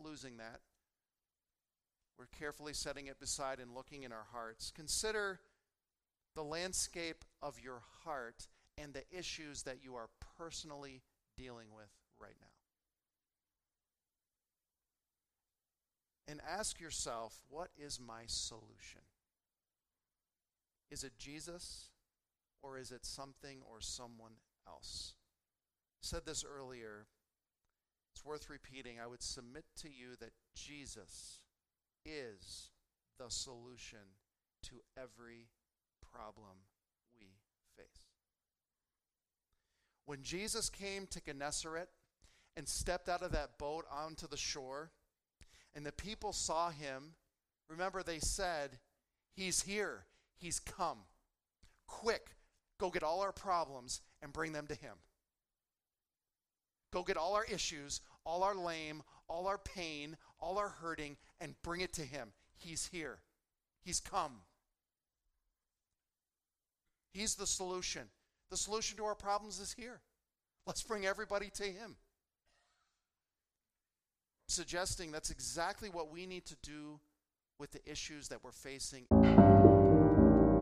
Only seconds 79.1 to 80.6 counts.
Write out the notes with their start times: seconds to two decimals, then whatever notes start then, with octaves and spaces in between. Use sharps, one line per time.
79.11 A1
79.38 G2
79.65 G3
79.91 D#3
80.17 A1